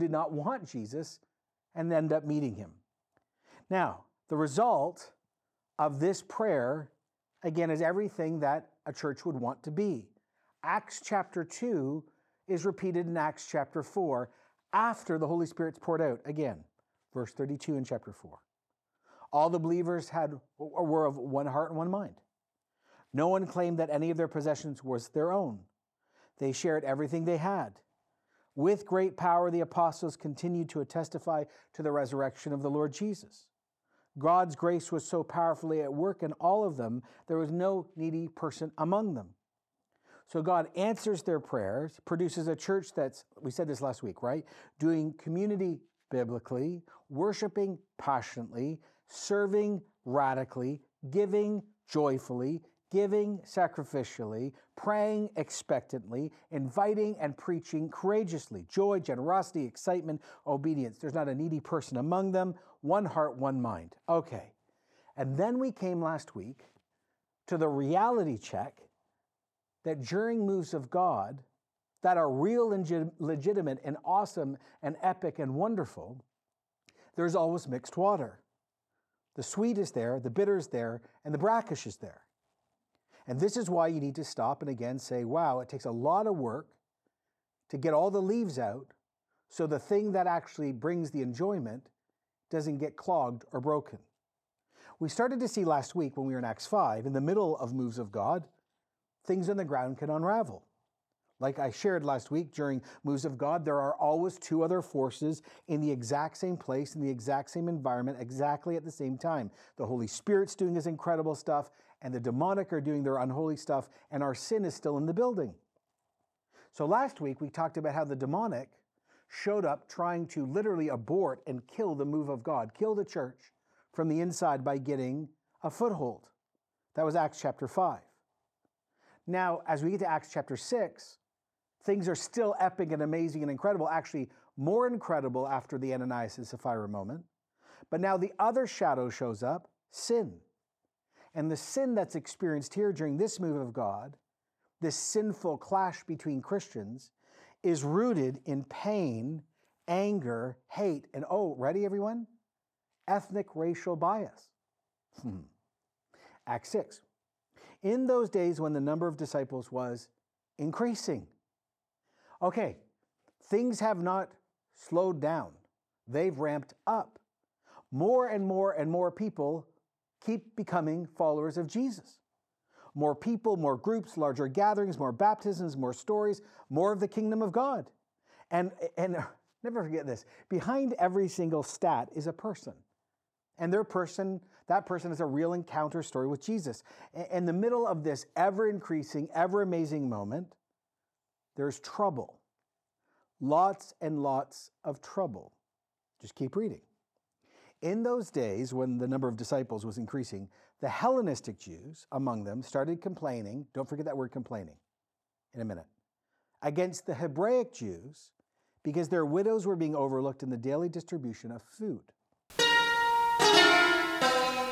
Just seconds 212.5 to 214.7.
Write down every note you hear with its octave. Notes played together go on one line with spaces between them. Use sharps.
A#4
A#3 F#4 G#4
E4 F4
B3